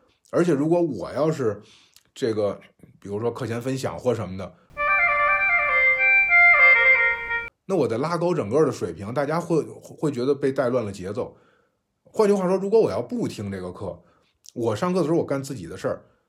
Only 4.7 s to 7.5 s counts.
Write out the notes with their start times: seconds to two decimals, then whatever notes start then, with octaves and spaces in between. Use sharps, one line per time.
4.78 D5
4.88 G5
4.99 F5
5.08 D5
5.18 D5
5.28 G5
5.39 G5
5.49 F5
5.59 D5
5.69 C5
5.99 G5
6.30 F5
6.53 D5
6.59 C5
6.75 A#4
6.85 C5
6.95 A#4
7.30 A#4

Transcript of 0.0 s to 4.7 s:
而且如果我要是这个，比如说课前分享或什么的，